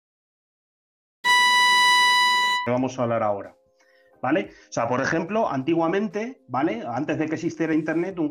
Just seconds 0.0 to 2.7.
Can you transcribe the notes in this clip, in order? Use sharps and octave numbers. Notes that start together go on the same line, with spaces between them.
B5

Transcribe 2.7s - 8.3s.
vamos a hablar ahora, ¿vale? O sea, por ejemplo, antiguamente, ¿vale? Antes de que existiera Internet, un